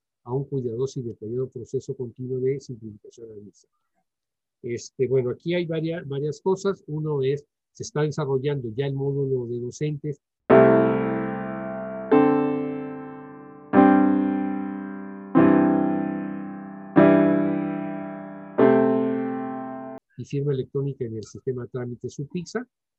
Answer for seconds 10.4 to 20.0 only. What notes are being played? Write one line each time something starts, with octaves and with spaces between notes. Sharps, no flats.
C2 C3 A3 E4
D3 C4 A4
G2 G3 C4
G2 E3 C4
G2 E3 G3 E4
C3 A3 C4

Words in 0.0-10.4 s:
a un cuidadoso y detallado proceso continuo de simplificación administrativa. Este, bueno, aquí hay varias, varias cosas. Uno es, se está desarrollando ya el módulo de docentes